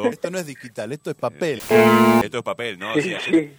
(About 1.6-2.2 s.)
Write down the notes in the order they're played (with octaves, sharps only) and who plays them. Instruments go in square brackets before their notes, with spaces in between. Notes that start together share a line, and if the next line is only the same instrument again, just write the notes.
[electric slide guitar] A#2 [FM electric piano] A3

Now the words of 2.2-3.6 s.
Esto es papel, ¿no? Sí, Sí, sí.